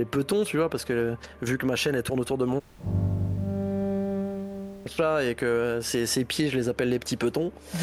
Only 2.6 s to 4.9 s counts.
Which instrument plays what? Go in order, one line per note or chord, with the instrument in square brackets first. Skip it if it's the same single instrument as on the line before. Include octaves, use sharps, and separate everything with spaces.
[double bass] G1 F2
G3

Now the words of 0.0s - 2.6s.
les petons, tu vois, parce que vu que ma chaîne elle tourne autour de mon